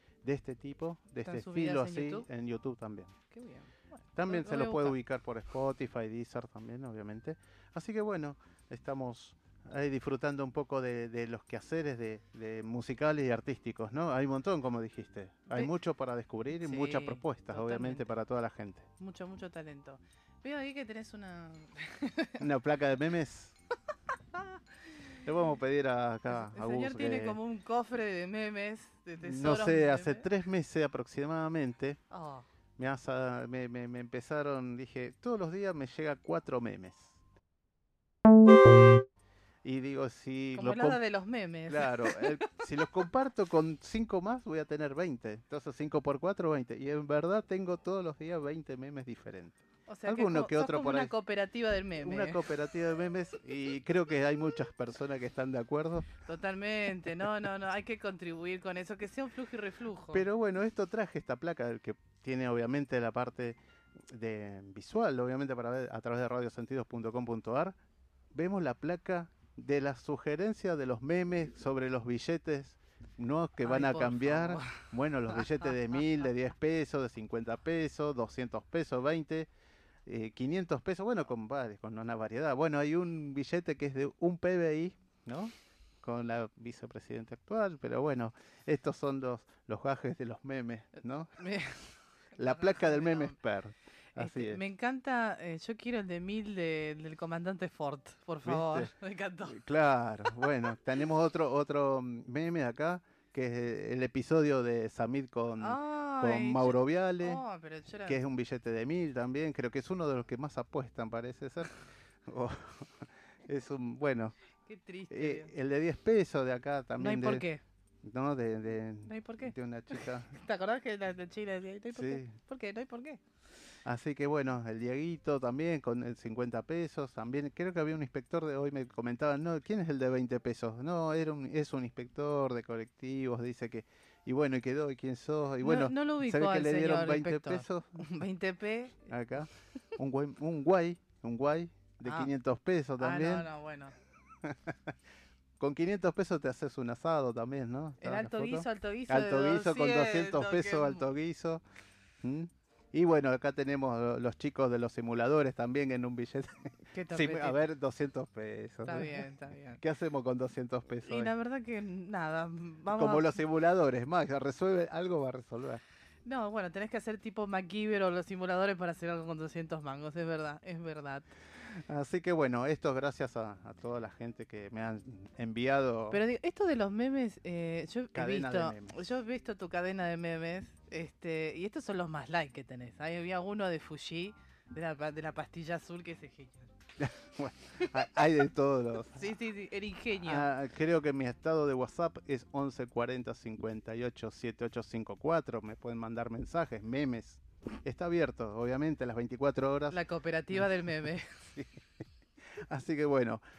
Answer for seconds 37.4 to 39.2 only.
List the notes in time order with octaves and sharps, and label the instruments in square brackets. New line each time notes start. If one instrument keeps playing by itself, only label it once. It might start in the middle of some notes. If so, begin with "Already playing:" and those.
[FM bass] A3
[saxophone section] G4 C5
[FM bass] A#2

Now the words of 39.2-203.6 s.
Y digo, si Como lo el hada com- de los memes. Claro, el- si los comparto con cinco más voy a tener 20. Entonces 5 por 4, 20. Y en verdad tengo todos los días 20 memes diferentes. O sea, que, Alguno que otro como por una ahí. cooperativa del meme. Una cooperativa de memes y creo que hay muchas personas que están de acuerdo. Totalmente, no, no, no, hay que contribuir con eso, que sea un flujo y reflujo. Pero bueno, esto traje esta placa que tiene obviamente la parte de visual, obviamente para ver a través de radiosentidos.com.ar. Vemos la placa de la sugerencia de los memes sobre los billetes, ¿no? Que van Ay, a cambiar. favor. Bueno, los billetes de mil, de 10 pesos, de 50 pesos, 200 pesos, 20. eh, 500 pesos, bueno, con, con una variedad. Bueno, hay un billete que es de un PBI, ¿no? Con la vicepresidenta actual, pero bueno, estos son los, los gajes de los memes, ¿no? La placa del meme expert. Así Este, es. Me encanta, eh, yo quiero el de mil de- del comandante Ford, por favor. ¿Viste? Me encantó. Claro, bueno, tenemos otro otro meme acá, que es eh, el episodio de Samid con, Ay, con Mauro yo- Viale, Oh, pero yo era- que es un billete de mil también, creo que es uno de los que más apuestan, parece ser. O- es un, bueno, Qué triste. eh, el de 10 pesos de acá también. No hay por qué. No, de, de, No hay por qué. de una chica. ¿Te acordás que la de Chile no hay por Sí. qué? ¿Por qué? No hay por qué. Así que bueno, el Dieguito también con el 50 pesos. También creo que había un inspector de hoy me comentaban, no, ¿quién es el de 20 pesos? No, era un, es un inspector de colectivos, dice que y bueno, y quedó, y quién sos, y No- bueno, no, lo ubicó que le dieron señor 20 inspector. pesos Un 20p. acá. Un guay, un guay, un guay de Ah. 500 pesos también. Ah, no, no, bueno. Con 500 pesos te haces un asado también, ¿no? El ¿Estaba la alto guiso, alto guiso. Alto guiso con 200 200, pesos, alto guiso. ¿Mm? Y bueno, acá tenemos lo- los chicos de los simuladores también en un billete. Qué Sí, a ver, 200 pesos. Está bien, está bien. ¿Qué hacemos con 200 pesos? Y hoy? la verdad que nada, vamos Como a- los simuladores, Max, resuelve, algo va a resolver. No, bueno, tenés que hacer tipo MacGyver o los simuladores para hacer algo con 200 mangos, es verdad, es verdad. Así que bueno, esto es gracias a, a toda la gente que me han enviado. Pero digo, esto de los memes, eh, yo he Cadena de visto, memes. yo he visto tu cadena de memes, este, y estos son los más like que tenés. Ahí había uno de Fuji, de la, de la pastilla azul, que es genial. Bueno, hay- de todos los. Sí, sí, sí, el ingenio. Ah, creo que mi estado de WhatsApp es 1140 58 7854. Me pueden mandar mensajes, memes. Está abierto, obviamente, las 24 horas. La cooperativa del meme. Así que bueno,